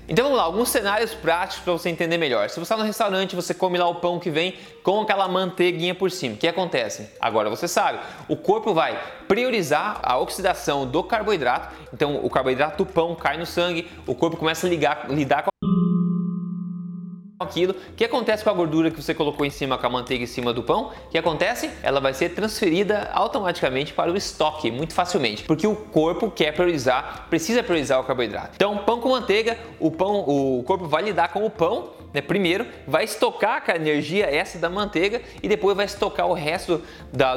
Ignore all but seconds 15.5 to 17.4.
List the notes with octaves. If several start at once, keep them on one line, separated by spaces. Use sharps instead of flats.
F3 G3 G#3